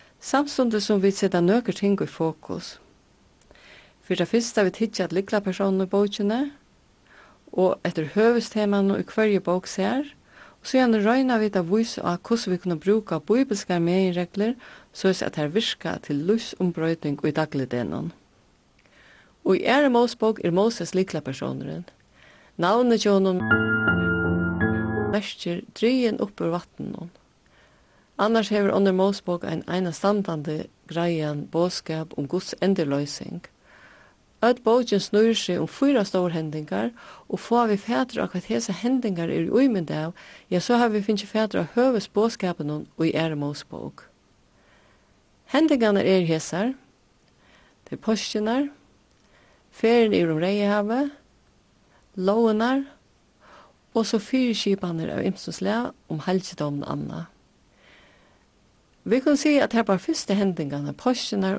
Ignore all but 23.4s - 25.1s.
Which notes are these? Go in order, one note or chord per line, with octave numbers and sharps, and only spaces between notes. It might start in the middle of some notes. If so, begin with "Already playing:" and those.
Already playing: A2 G#6
A2 F6
F2 F6
F2
A2 G#6
G#3